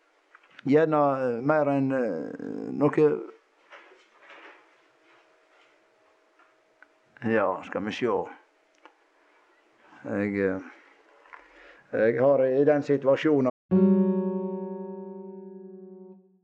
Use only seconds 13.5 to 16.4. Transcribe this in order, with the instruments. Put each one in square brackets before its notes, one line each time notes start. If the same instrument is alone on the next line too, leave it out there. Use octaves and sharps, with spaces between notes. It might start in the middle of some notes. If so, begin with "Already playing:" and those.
[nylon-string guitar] F#3 G3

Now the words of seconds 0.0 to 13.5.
gjerne mer enn noe Ja, skal vi sjå. Jeg, eh, jeg har i den situasjonen